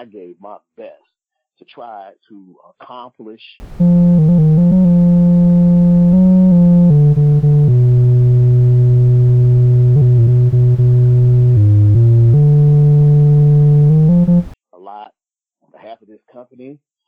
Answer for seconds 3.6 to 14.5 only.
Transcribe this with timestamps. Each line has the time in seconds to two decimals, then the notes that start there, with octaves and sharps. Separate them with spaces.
3.80 F3
4.19 D#3
4.29 F3
4.38 D#3
4.58 F3
4.71 F#3
4.85 F3
6.13 F#3
6.52 F3
6.90 D3
7.16 D3
7.43 D3
7.68 B2
9.96 D3
10.02 B2
10.18 A#2
10.27 B2
10.52 B2
10.78 B2
11.57 G#2
11.95 A#2
12.34 D3
13.90 D#3
14.09 F3
14.27 F3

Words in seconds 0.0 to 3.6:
gave my best to try to accomplish